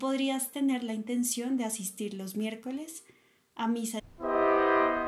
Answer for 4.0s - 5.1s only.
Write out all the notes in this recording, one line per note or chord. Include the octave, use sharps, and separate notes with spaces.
B3 E4 G4 C5 D#5